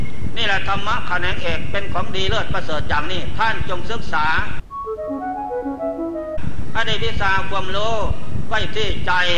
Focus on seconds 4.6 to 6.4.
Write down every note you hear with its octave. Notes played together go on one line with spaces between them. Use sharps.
C#6
A4
D#5
C#4
F#5
G#5
B4
C#4
E5
E4
D#5